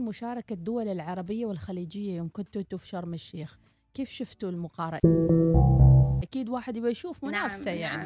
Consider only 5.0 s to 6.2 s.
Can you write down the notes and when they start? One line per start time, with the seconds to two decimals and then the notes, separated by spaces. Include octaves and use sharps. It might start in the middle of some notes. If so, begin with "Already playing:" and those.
5.04 E3
5.29 E3
5.54 C2
5.79 C2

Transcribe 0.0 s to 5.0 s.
مشاركة الدول العربية والخليجية يوم كنتوا في شرم الشيخ؟ كيف شفتوا المقارنة؟